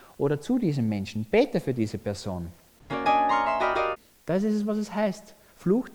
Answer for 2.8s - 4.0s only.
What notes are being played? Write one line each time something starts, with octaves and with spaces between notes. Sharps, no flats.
A#3 C#4 F#4 A#4 D5
C#4 D4 D5 D#5 G#5
A#5 C6 C#6 F6
E5 C6 E6
F#4 D5 D#5 G5 B5 F6
F#4 G4 A#4 D5 D#5 F5